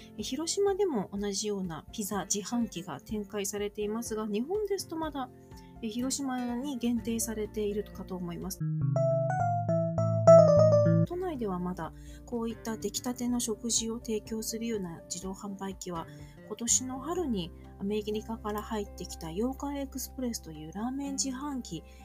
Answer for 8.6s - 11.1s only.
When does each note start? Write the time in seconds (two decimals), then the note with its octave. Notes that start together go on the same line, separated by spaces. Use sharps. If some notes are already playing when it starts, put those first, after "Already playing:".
Already playing: D#3
8.81 C3
8.96 E5
9.11 D#3
9.30 F#5
9.39 A2 F5
9.69 E3 E5
9.98 A2 E5
10.27 E3 E5
10.39 D#5
10.48 D5
10.57 A2 D#5
10.72 D5
10.86 E3